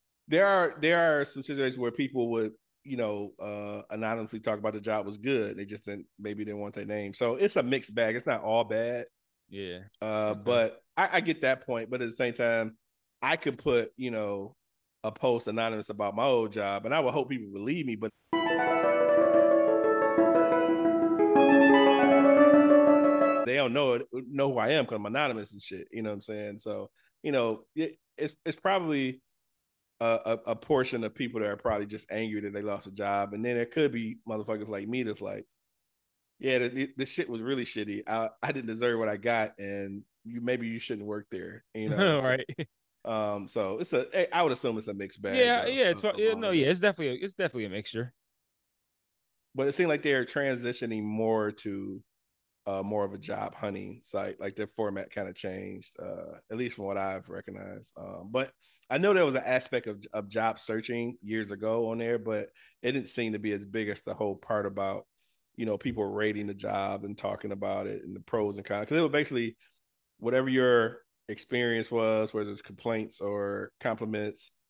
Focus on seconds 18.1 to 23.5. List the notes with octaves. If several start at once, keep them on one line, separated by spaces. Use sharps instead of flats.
E4 B5
A5
B4
F#5
B4 E5
B4 D5
B4
D5
E4 C#5
E4 D5
C#5
A4
A4
C#5
E4
B4 E5
B4
E4
E4
E4
G#4
C#4 G#5
A5
C#4
A5
G#4 B5
C#5 G#5
F#5
C#4
E5
C#5 D5
D4 D5
D4 E5
C#5 D5
D4 E5
C#5 E5
C#5 E5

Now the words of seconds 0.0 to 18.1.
there are there are some situations where people would you know uh anonymously talk about the job was good. They just didn't maybe didn't want their name. So it's a mixed bag. It's not all bad. Yeah. Uh, okay. but I, I get that point, but at the same time, I could put, you know, a post anonymous about my old job, and I would hope people believe me, but